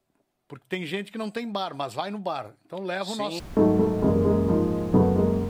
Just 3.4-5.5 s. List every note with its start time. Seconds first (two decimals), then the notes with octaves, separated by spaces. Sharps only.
3.57 G#2 D#3 F#3 A3
3.79 A3
4.02 F#2 C#3 E3 G3 G#3 A#3
4.25 G#3 A#3
4.48 G#2 F3
4.93 F#2 C#3 F#3 A3 B3
5.16 G#3 A#3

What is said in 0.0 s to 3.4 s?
Porque tem gente que não tem bar, mas vai no bar. Então leva o nosso Sim.